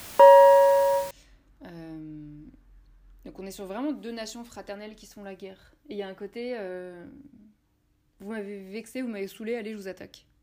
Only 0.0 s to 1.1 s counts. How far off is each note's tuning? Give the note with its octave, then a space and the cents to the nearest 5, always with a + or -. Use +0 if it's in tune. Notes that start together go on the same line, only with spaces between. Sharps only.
C#5 +5 A#5 +30